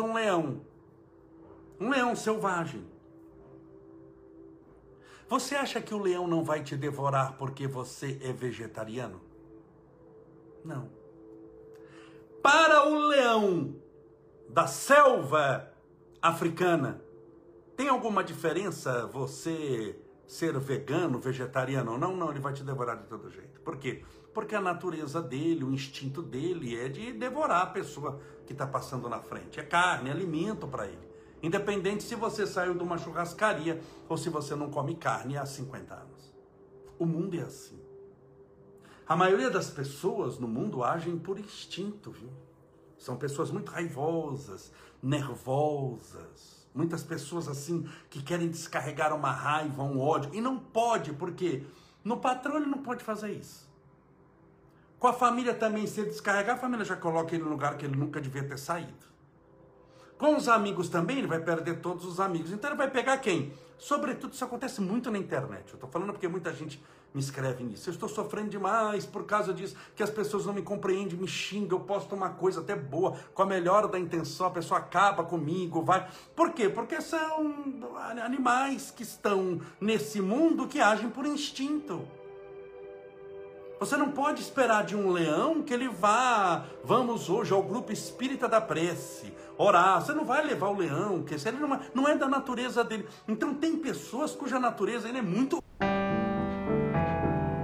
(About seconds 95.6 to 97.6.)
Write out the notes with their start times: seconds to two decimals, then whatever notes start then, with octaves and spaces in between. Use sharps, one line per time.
95.80 A1 G3
96.09 A2 E3 A3
96.37 E2
96.66 D3 A3 E4 A4
96.94 F1 E3
97.23 E2 D3 G3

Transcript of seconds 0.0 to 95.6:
um leão. Um leão selvagem. Você acha que o leão não vai te devorar porque você é vegetariano? Não. Para o leão da selva africana, tem alguma diferença você ser vegano, vegetariano ou não? Não, ele vai te devorar de todo jeito. Por quê? Porque a natureza dele, o instinto dele é de devorar a pessoa que está passando na frente. É carne, é alimento para ele. Independente se você saiu de uma churrascaria ou se você não come carne há 50 anos. O mundo é assim. A maioria das pessoas no mundo agem por instinto, viu? São pessoas muito raivosas, nervosas. Muitas pessoas assim que querem descarregar uma raiva, um ódio. E não pode, porque no patrão ele não pode fazer isso. Com a família também, se ele descarregar, a família já coloca ele no lugar que ele nunca devia ter saído. Com os amigos também, ele vai perder todos os amigos. Então ele vai pegar quem? Sobretudo, isso acontece muito na internet. Eu estou falando porque muita gente me escreve nisso. Eu estou sofrendo demais por causa disso, que as pessoas não me compreendem, me xingam, eu posto uma coisa até boa, com a melhor da intenção, a pessoa acaba comigo, vai. Por quê? Porque são animais que estão nesse mundo que agem por instinto. Você não pode esperar de um leão que ele vá, vamos hoje ao grupo espírita da prece, orar. Você não vai levar o leão, porque ele não é, não é da natureza dele. Então tem pessoas cuja natureza ele é muito